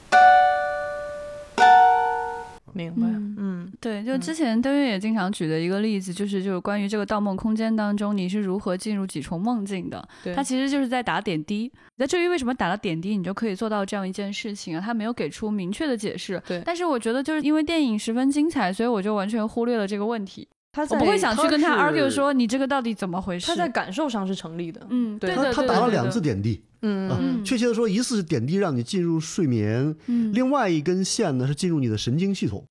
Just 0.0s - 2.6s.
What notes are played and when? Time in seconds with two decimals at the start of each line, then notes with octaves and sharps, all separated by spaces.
0.12 D5 F#5
1.58 A#4 F#5 A5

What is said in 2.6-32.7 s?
明白，嗯，对，就之前登月也经常举的一个例子，就是就是关于这个《盗梦空间》当中，你是如何进入几重梦境的？对，它其实就是在打点滴。那至于为什么打了点滴，你就可以做到这样一件事情啊？他没有给出明确的解释。对，但是我觉得就是因为电影十分精彩，所以我就完全忽略了这个问题。他我不会想去跟他 argue 说你这个到底怎么回事。他在感受上是成立的。嗯，对他对的，他打了两次点滴，嗯啊嗯确切的说，一次是点滴让你进入睡眠，嗯另外一根线呢是进入你的神经系统。